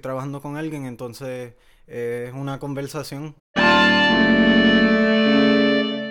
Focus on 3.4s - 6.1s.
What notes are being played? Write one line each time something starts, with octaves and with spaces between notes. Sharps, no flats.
D#1 F4 D5 A5
F#1 A3
C#3